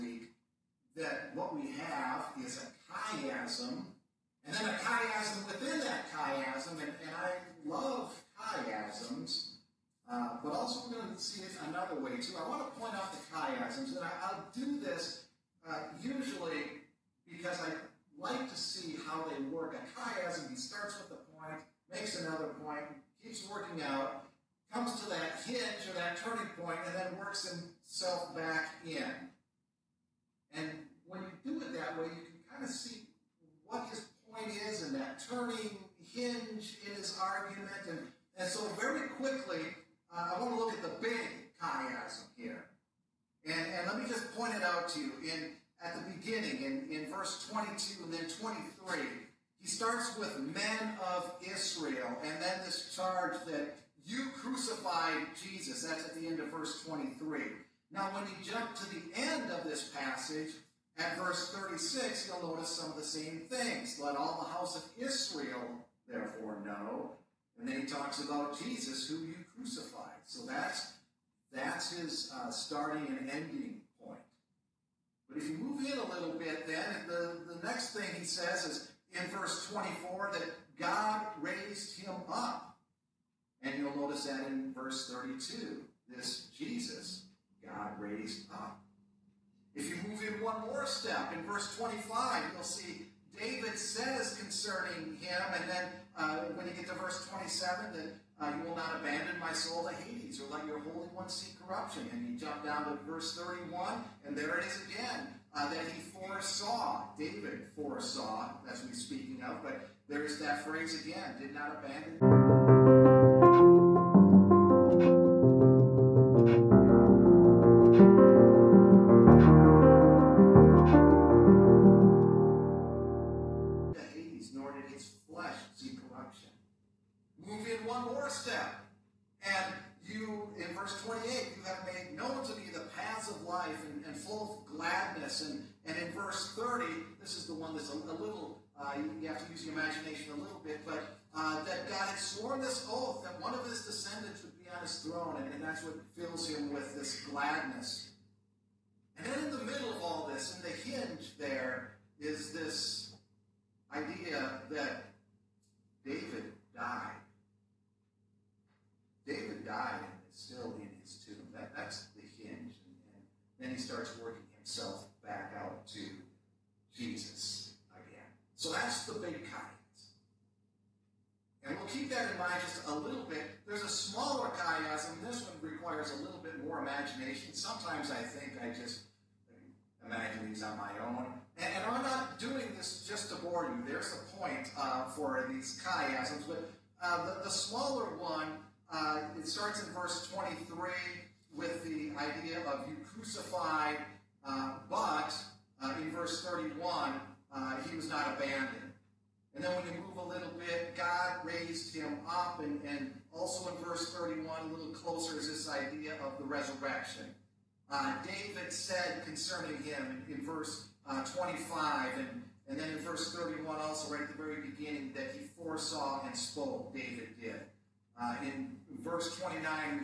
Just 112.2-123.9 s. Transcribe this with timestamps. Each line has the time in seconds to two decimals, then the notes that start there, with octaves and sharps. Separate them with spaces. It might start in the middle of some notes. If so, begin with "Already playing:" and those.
Already playing: C3 G3
112.31 C3
112.49 C3
112.68 C3
112.86 C4
113.05 C4
113.22 C3
113.42 F4
113.59 F3
113.78 F4
113.96 F4
114.14 G2
114.33 G2
114.51 F4
114.70 C4
114.88 F3
115.06 C4
115.25 C4
115.43 C3
115.61 C3
115.80 C3
115.97 C3
116.16 C3
116.34 A#2
116.53 A#2
116.71 C2
116.89 A#2
117.07 C2
117.25 F3
117.44 A#2
117.62 A#2
117.80 A#2
117.99 G3
118.18 C4
118.36 A#2
118.54 A#2
118.73 G3
118.92 G3
119.09 A#2
119.27 D#2
119.46 D#3
119.64 D#3
119.82 C4
120.01 D#3
120.19 C4
120.38 G3
120.55 D#2
120.74 F4
120.93 D4
121.11 D4
121.30 A#2
121.47 G3
121.66 A#2
121.84 G3
122.02 G3